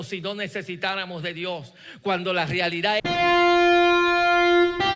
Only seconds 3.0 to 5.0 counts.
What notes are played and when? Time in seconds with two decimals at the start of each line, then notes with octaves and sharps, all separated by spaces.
3.06 F4
4.80 G4